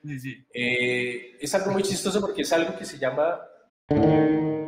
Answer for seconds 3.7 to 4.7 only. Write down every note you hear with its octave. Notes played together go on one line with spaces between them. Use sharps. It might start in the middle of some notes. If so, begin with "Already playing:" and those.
D3
A2
D#3